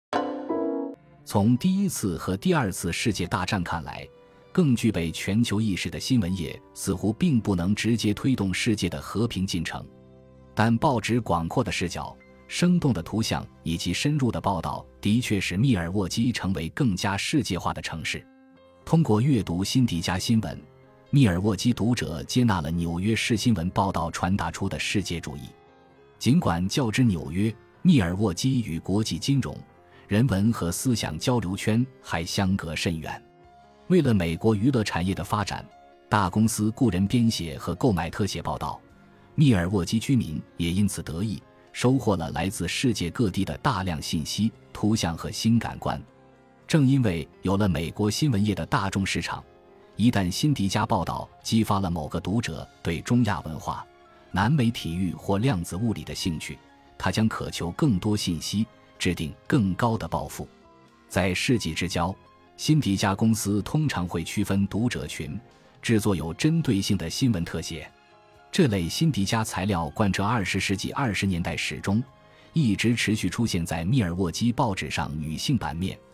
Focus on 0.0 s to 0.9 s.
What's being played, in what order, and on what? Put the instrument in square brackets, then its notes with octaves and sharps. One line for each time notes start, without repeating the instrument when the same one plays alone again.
[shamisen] D3 F4 B4 [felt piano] C4 D4
[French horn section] B3 C#4 A#4 [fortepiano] E4 B5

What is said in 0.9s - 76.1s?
从第一次和第二次世界大战看来，更具备全球意识的新闻业似乎并不能直接推动世界的和平进程。但报纸广阔的视角、生动的图像以及深入的报道，的确使密尔沃基成为更加世界化的城市。通过阅读辛迪加新闻，密尔沃基读者接纳了纽约市新闻报道传达出的世界主义。尽管较之纽约，密尔沃基与国际金融、人文和思想交流圈还相隔甚远。为了美国娱乐产业的发展，大公司雇人编写和购买特写报道。密尔沃基居民也因此得益，收获了来自世界各地的大量信息、图像和新感官。正因为有了美国新闻业的大众市场，一旦辛迪加报道激发了某个读者对中亚文化、南美体育或量子物理的兴趣，他将渴求更多信息，制定更高的抱负。在世纪之交，辛迪加公司通常会区分读者群，制作有针对性的新闻特写。这类辛迪加材料贯彻二十世纪二十年代始终，一直持续出现在密尔沃基报纸上女性版面、